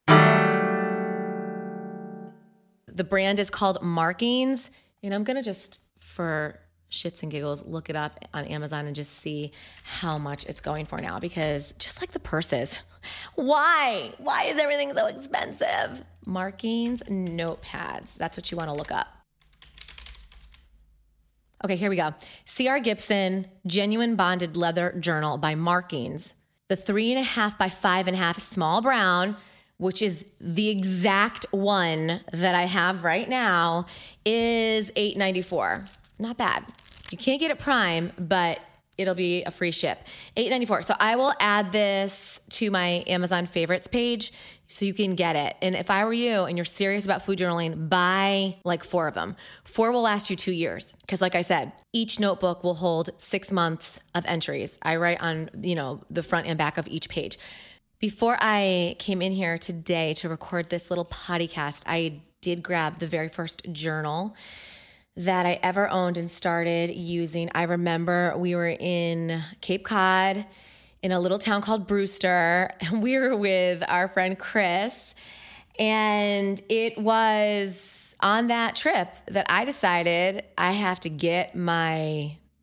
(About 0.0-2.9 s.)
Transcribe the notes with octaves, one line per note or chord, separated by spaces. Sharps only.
D#3 F#3 G3 A3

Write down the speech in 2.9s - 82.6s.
The brand is called Markings, and I'm to just, for shits and giggles, look it up on Amazon and just see how much it's going for now because just like the purses, why? Why is everything so expensive? Markings, notepads. That's what you want to look up. Okay, here we go. C.R. Gibson, Genuine Bonded Leather Journal by Markings. The three and a half by five and a half small brown, which is the exact one that I have right now, is eight ninety four. Not bad. You can't get it prime, but it'll be a free ship. 8.94. So I will add this to my Amazon favorites page so you can get it. And if I were you and you're serious about food journaling, buy like four of them. Four will last you 2 years because like I said, each notebook will hold 6 months of entries. I write on, you know, the front and back of each page. Before I came in here today to record this little podcast, I did grab the very first journal that I ever owned and started using. I remember we were in Cape Cod in a little town called Brewster, and we were with our friend Chris. And it was on that trip that I decided I have to get my